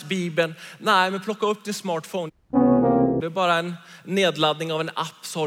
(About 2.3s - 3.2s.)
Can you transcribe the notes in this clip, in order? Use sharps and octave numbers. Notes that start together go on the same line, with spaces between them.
C#2 C3 E3 A3 B3 C#4
A#3 C4